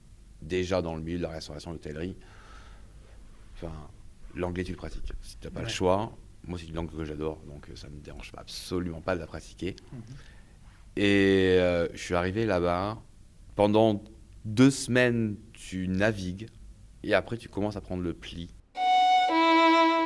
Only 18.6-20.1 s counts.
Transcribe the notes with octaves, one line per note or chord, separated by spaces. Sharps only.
F#5
E4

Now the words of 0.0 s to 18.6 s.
déjà dans le milieu de la restauration, l'hôtellerie, enfin, l'anglais, tu le pratiques. Si tu n'as pas le choix, moi, c'est une langue que j'adore, donc ça ne me dérange pas, absolument pas de la pratiquer. Mhm. Et je suis arrivé là-bas. Pendant deux semaines, tu navigues. Et après, tu commences à prendre le pli.